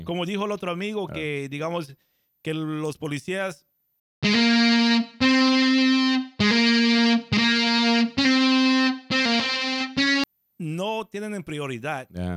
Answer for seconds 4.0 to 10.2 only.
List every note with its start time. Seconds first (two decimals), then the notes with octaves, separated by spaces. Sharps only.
4.25 G#3
4.34 A#3
5.22 C4
6.40 G#3
6.51 A#3
7.33 G#3
7.38 A#3
8.18 C#4
8.25 C4
9.11 C4
9.25 A#3
9.40 C4
9.98 C#4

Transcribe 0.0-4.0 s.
Como dijo el otro amigo, Ah. que digamos que los policías